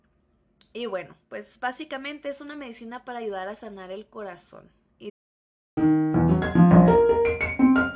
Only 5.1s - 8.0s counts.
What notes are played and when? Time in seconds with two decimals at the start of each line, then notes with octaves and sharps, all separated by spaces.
5.77 D#3
6.14 E2
6.29 F#3
6.42 G#6
6.55 F3
6.71 A#1
6.88 A#4
7.09 A#4
7.25 D7
7.41 C#7
7.59 C4
7.76 F6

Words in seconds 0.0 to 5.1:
y bueno, pues básicamente es una medicina para ayudar a sanar el corazón. Y